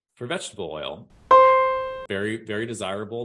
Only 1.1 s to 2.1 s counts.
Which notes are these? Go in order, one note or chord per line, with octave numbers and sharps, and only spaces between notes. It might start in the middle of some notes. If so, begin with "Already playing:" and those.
C5 C6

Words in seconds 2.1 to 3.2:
Very, very desirable.